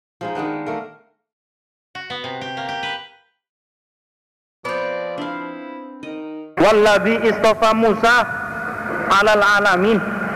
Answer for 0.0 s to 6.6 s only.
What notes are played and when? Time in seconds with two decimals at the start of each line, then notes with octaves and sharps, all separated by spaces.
0.21 F3 G#3 D#4
0.35 D#3 G#3 B3 D4
0.66 A3 A#3 A#4
1.95 F#4
2.10 B3
2.24 C3
2.41 G4
2.57 A#3
2.69 G4
2.83 B4
4.65 F3 B3 C4 D5
5.18 D4 E4 F5
6.03 D#3 D#4 D#5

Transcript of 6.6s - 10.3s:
Walladhi istofa Musa alal alamin